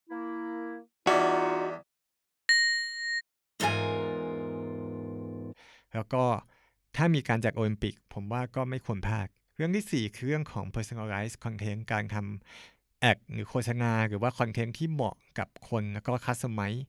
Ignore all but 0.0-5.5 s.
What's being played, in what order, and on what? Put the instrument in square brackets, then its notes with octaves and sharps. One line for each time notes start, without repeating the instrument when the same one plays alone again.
[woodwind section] A#3 E4
[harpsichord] E2 G3 [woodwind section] D#4 F4 [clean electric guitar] F#4
[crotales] A#6
[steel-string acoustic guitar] E2 G#2 F4 A#4 G#5